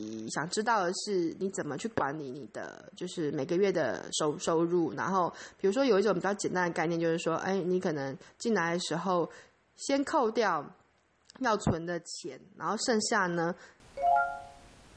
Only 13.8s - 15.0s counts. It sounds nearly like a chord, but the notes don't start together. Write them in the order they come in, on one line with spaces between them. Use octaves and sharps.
C#5 F5 F#5 G#5 F6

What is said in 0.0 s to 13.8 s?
想知道的是你怎么去管理你的，就是每个月的收收入。然后，比如说有一种比较简单的概念，就是说，哎，你可能进来的时候先扣掉要存的钱，然后剩下呢。